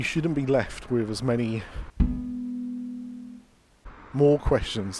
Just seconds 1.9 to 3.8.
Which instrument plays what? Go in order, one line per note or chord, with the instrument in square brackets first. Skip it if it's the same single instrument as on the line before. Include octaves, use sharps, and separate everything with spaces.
[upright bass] G#3 B3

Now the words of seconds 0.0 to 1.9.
shouldn't be left with as many